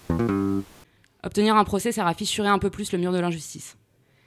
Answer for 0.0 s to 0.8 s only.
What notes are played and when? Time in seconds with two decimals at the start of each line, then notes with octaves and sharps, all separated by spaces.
0.10 E2
0.19 A#2
0.29 G2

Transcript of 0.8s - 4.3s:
Obtenir un procès sert à fissurer un peu plus le mur de l'injustice.